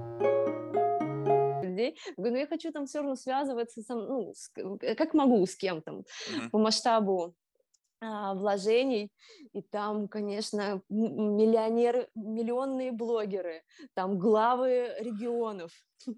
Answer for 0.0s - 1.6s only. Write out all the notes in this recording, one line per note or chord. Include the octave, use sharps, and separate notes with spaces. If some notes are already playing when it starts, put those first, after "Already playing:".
Already playing: A#2
G#4 C#5
D#4
G#4 F5
C#3 D#4
G#4 F5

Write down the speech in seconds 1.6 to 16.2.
людей. Я говорю, ну, я хочу там все равно связываться, сам, ну, с, как могу с кем там, uh-huh. по масштабу вложений, и там, конечно, миллионеры, миллионные блогеры, там главы регионов,